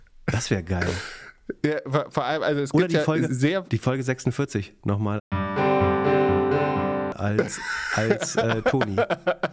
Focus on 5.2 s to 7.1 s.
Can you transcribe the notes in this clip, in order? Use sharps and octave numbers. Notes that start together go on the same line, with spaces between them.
G2
D3 G3 C4
G2
D3 G3 C4
G2
D3 G3 C4
G2